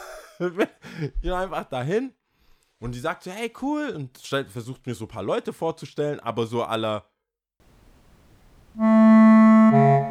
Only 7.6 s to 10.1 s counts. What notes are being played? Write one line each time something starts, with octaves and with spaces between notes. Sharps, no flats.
A3
C#3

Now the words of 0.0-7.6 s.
ich will einfach dahin. Und die sagt so, hey, cool. Und versucht mir so ein paar Leute vorzustellen, aber so aller.